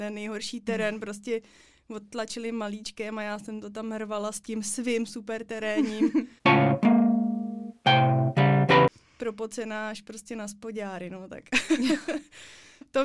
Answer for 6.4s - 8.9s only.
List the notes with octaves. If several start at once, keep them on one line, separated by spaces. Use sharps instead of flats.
C#2 A2 C#4 F4 C#5 A5
G#3 A#3
A2 C3 G5
C#3 G3
E2 C#3 G4 B4 A#5 B5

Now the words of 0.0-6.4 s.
ten nejhorší terén hmm. prostě odtlačili malíčkem a já jsem to tam hrvala s tím svým super terénním